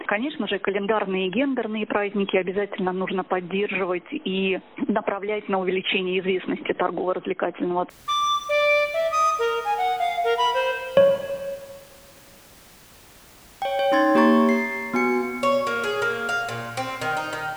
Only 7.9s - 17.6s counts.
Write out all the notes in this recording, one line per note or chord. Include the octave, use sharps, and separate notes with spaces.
D6
D5
E5
D#6
A#4
G#5
F#5
F5
A#4
B5
C5
C#5
C#5 G5
C#5
C#4 D#4 C6 G#6 A6
A#3 G4 C#5 A#5 C#6 A6
C7
B3 F#4 G#5 C#7
C#5
A#3
G#4
A#3
F5
A#2
C4
D#3
D#4
D#3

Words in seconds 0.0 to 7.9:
Конечно же, календарные и гендерные праздники обязательно нужно поддерживать и направлять на увеличение известности торгово-развлекательного